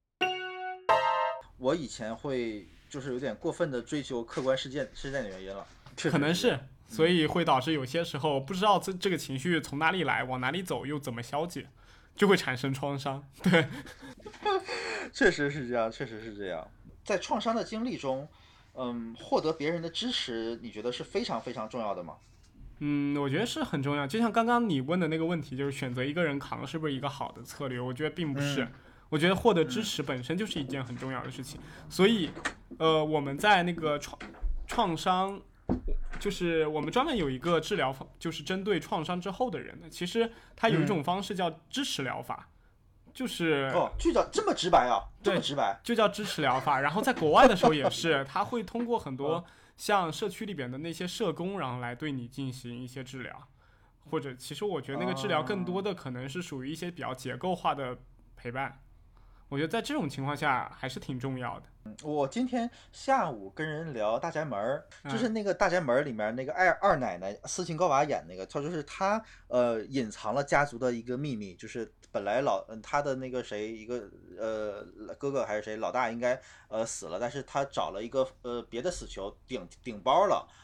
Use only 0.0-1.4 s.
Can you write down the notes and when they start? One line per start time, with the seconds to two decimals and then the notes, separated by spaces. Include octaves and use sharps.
0.21 F#4 F7
0.89 C5 D#5 E5 A5 A#5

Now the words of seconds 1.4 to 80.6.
我以前会就是有点过分的追求客观事件事件的原因了，可能是，所以会导致有些时候不知道这这个情绪从哪里来，往哪里走，又怎么消解，就会产生创伤。对，确实是这样，确实是这样。在创伤的经历中，嗯，获得别人的支持，你觉得是非常非常重要的吗？嗯，我觉得是很重要。就像刚刚你问的那个问题，就是选择一个人扛是不是一个好的策略？我觉得并不是。嗯我觉得获得支持本身就是一件很重要的事情。所以，呃，我们在那个创创伤，就是我们专门有一个治疗方，就是针对创伤之后的人的。其实它有一种方式叫支持疗法，就是哦，就叫这么直白啊，这么对直白。就叫支持疗法。然后在国外的时候也是， 他会通过很多像社区里边的那些社工，然后来对你进行一些治疗，或者其实我觉得那个治疗更多的可能是属于一些比较结构化的陪伴。我觉得在这种情况下还是挺重要的。我今天下午跟人聊大宅门就是那个大宅门儿里面那个二二奶奶斯琴高娃演那个，她就是她呃隐藏了家族的一个秘密，就是本来老嗯她的那个谁一个呃哥哥还是谁老大应该呃死了，但是他找了一个呃别的死囚顶顶包了。